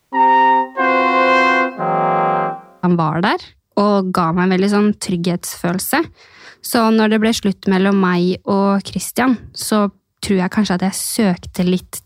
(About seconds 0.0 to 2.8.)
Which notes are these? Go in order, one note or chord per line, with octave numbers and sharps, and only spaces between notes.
C4 G4 A#5
C4 F4 F#4 B4 C5
E3 F#3 G#3 A#3 C4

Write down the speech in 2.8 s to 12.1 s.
han var der. Og ga meg en veldig sånn trygghetsfølelse. Så når det ble slutt mellom meg og Christian, så tror jeg kanskje at jeg søkte litt